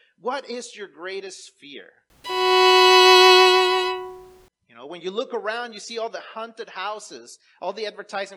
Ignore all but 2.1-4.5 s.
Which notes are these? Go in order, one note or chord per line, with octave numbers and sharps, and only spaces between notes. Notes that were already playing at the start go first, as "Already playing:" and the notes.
F#4 B5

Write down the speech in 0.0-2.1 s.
What is your greatest fear?